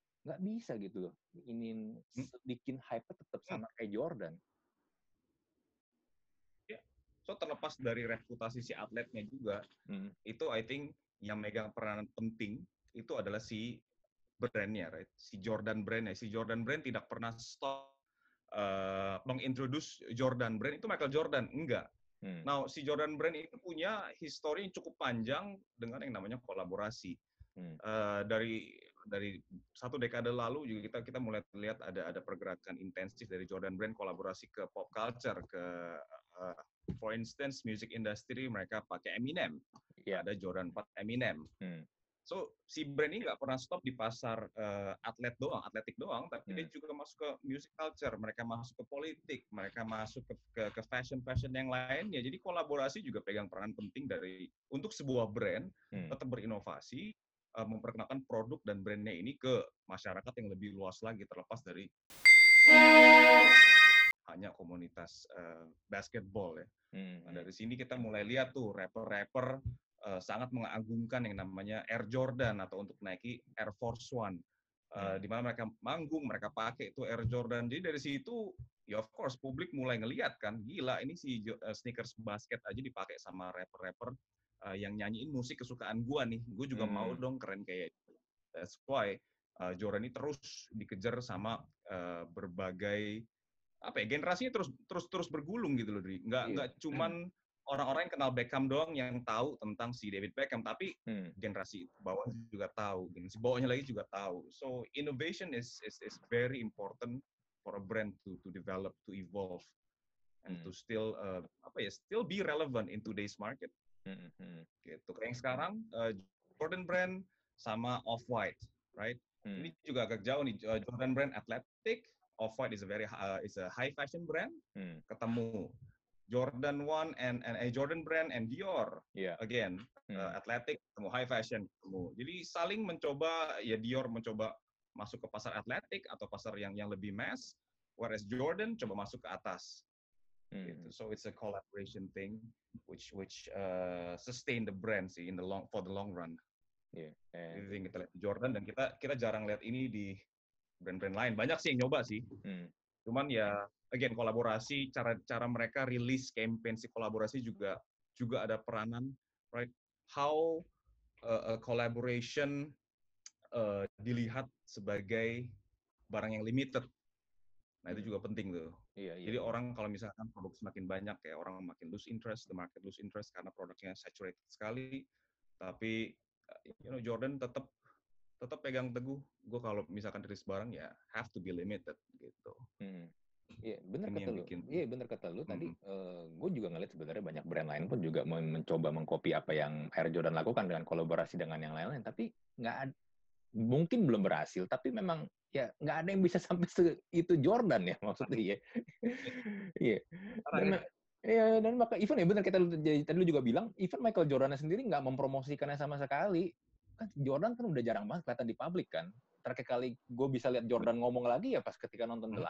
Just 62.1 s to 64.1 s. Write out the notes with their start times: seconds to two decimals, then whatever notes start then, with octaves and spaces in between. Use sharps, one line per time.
62.25 C7
62.71 B3 D#4
63.45 D#6 G6 A#6